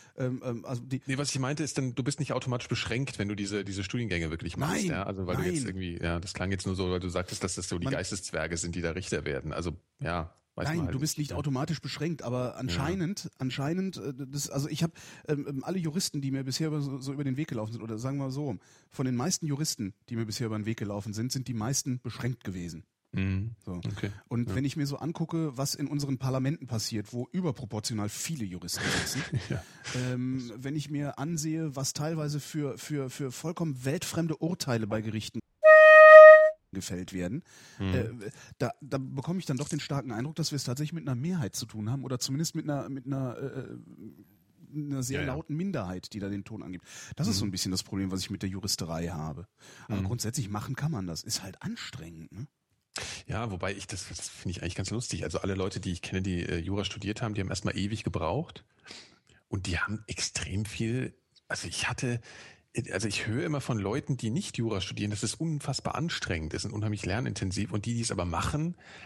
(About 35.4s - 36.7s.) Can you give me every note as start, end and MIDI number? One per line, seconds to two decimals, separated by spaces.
35.65 36.46 75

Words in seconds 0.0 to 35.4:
ähm, ähm, also die, Nee, was ich meinte, ist dann, du bist nicht automatisch beschränkt, wenn du diese, diese Studiengänge wirklich machst. Nein, ja? Also weil du jetzt nein. irgendwie, ja, das klang jetzt nur so, weil du sagtest, dass das so die Man- Geisteszwerge sind, die da Richter werden. Also ja, Nein, halt du bist nicht ja. automatisch beschränkt, aber anscheinend, anscheinend, äh, das, also ich habe ähm, ähm, alle Juristen, die mir bisher so, so über den Weg gelaufen sind, oder sagen wir mal so, von den meisten Juristen, die mir bisher über den Weg gelaufen sind, sind die meisten beschränkt gewesen. Mhm. So. Okay. Und wenn ich mir so angucke, was in unseren Parlamenten passiert, wo überproportional viele Juristen sitzen, Ja. ähm, wenn ich mir ansehe, was teilweise für, für, für vollkommen weltfremde Urteile bei Gerichten